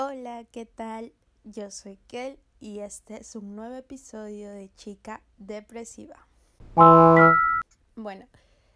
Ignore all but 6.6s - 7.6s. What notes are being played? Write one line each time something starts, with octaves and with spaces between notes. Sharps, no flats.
E3 G#5 C6 E6
E6 F6 B6